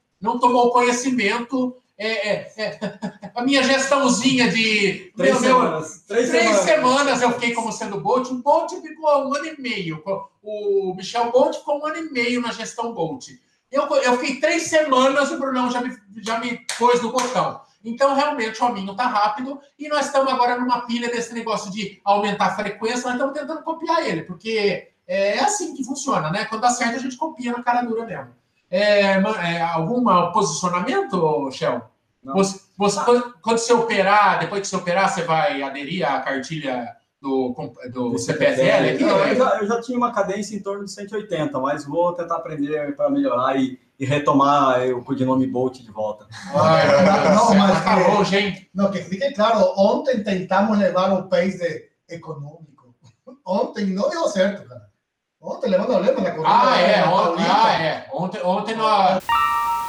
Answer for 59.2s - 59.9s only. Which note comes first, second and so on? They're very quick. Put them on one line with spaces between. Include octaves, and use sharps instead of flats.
A#5 D6 E6